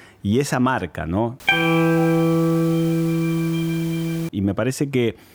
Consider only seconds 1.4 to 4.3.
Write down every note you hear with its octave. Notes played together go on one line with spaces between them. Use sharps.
E3 G5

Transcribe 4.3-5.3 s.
Y me parece que